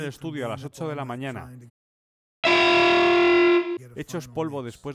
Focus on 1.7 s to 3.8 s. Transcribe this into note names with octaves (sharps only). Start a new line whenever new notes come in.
F4 E5